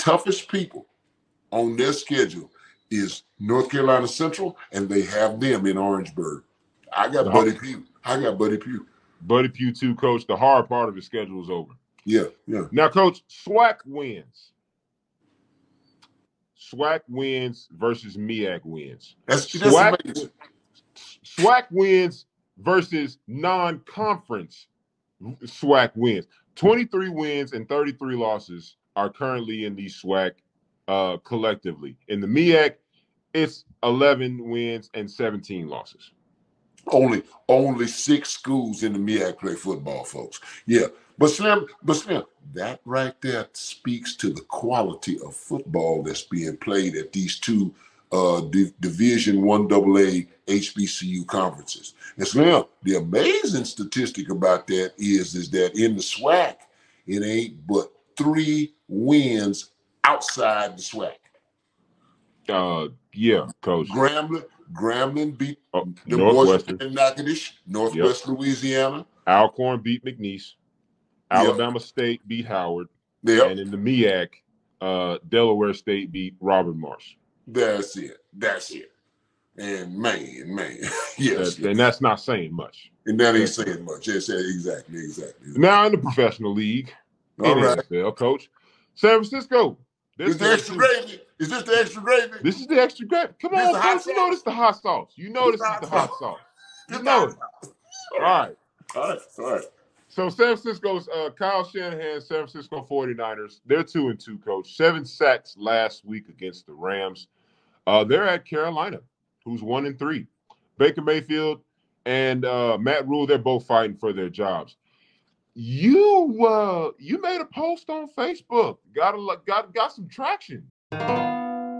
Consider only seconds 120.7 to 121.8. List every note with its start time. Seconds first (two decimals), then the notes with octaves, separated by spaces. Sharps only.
120.92 D#3
121.00 A#3
121.08 B3
121.16 F4